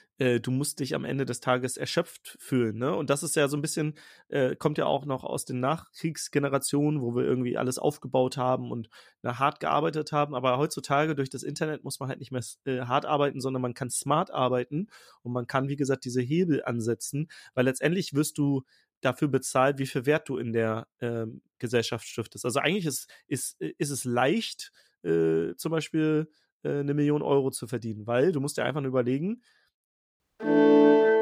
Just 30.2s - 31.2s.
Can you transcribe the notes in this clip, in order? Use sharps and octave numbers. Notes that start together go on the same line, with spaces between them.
E3 A3 D4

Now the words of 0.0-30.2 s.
äh, du musst dich am Ende des Tages erschöpft fühlen, ne? Und das ist ja so ein bisschen, äh, kommt ja auch noch aus den Nachkriegsgenerationen, wo wir irgendwie alles aufgebaut haben und na, hart gearbeitet haben. Aber heutzutage durch das Internet muss man halt nicht mehr äh, hart arbeiten, sondern man kann smart arbeiten und man kann, wie gesagt, diese Hebel ansetzen, weil letztendlich wirst du dafür bezahlt, wie viel Wert du in der ähm, Gesellschaft stiftest. Also eigentlich ist, ist, ist es leicht, äh, zum Beispiel äh, eine Million Euro zu verdienen, weil du musst dir einfach nur überlegen,